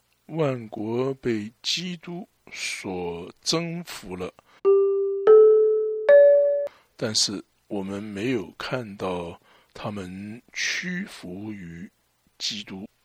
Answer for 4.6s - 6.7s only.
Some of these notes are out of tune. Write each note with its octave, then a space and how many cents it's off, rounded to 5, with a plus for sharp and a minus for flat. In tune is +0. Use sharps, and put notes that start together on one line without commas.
G4 +10
A4 -30
D5 -45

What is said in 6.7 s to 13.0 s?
但是我们没有看到他们屈服于基督。